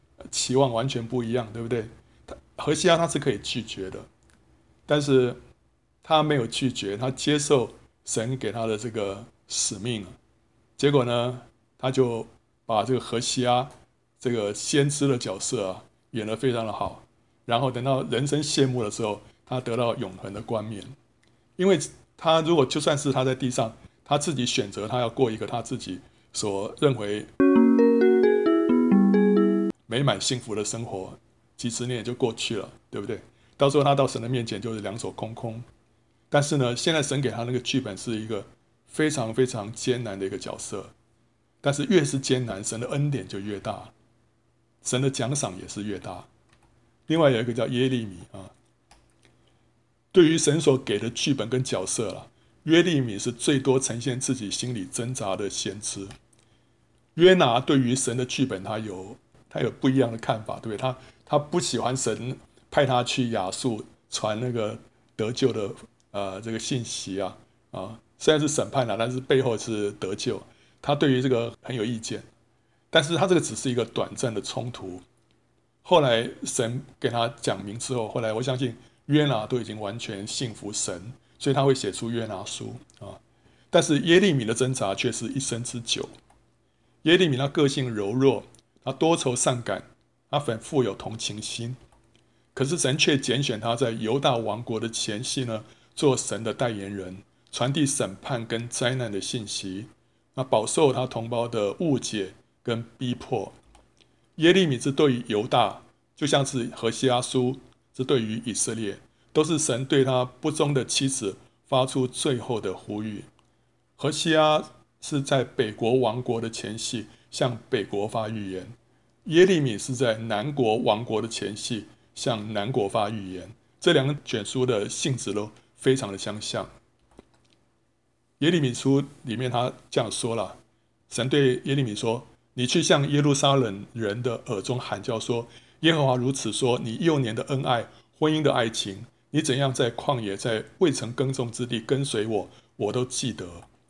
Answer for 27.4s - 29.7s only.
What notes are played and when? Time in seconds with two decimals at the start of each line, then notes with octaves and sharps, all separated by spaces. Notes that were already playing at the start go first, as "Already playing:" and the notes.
Already playing: C#4 F#4
27.56 A#3
27.79 A#4
28.01 F#4
28.23 G#4
28.46 E4
28.69 B3
28.91 G3
29.14 G#4
29.37 E4